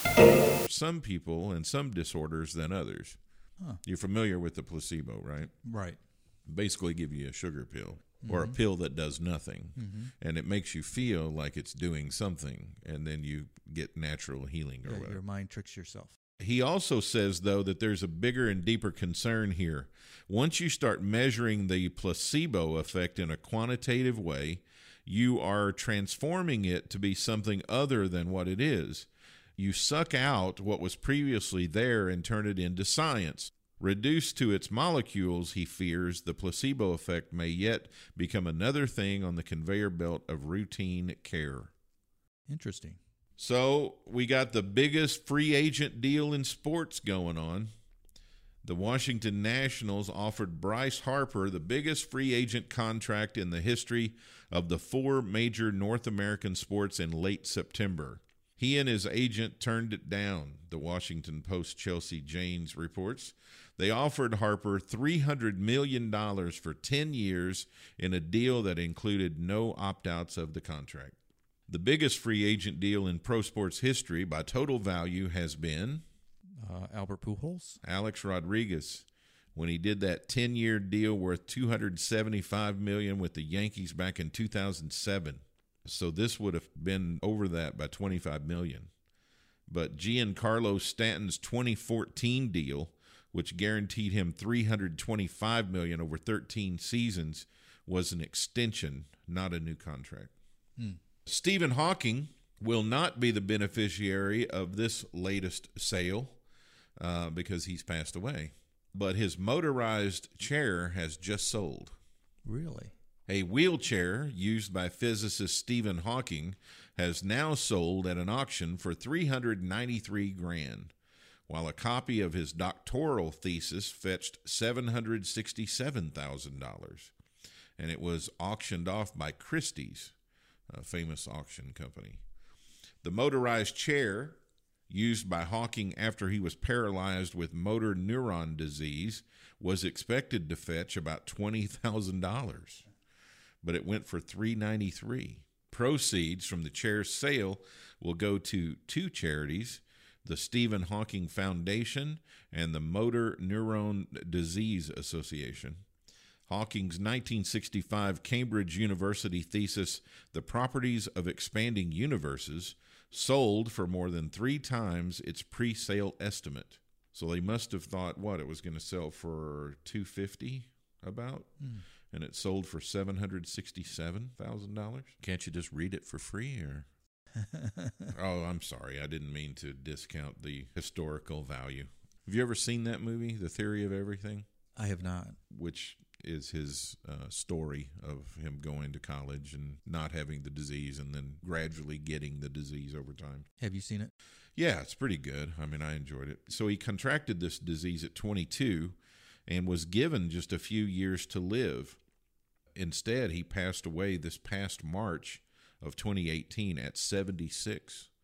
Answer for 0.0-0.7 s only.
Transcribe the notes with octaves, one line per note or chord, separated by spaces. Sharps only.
F5
A2 F3 A#3 D#5